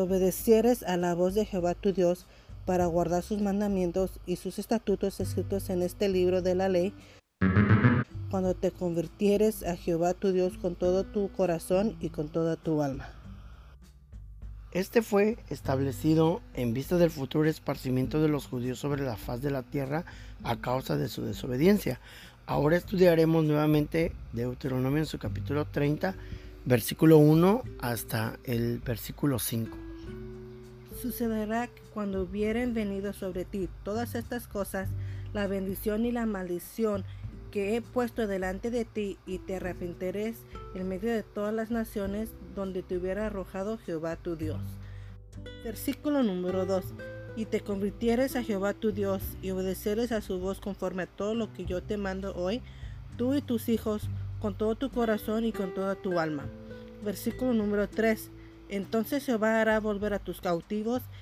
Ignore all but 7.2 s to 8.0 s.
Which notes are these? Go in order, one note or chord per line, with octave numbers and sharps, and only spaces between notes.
F#2
G#2
A2
B2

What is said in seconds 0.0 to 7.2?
obedecieres a la voz de Jehová tu Dios, para guardar sus mandamientos y sus estatutos escritos en este libro de la ley,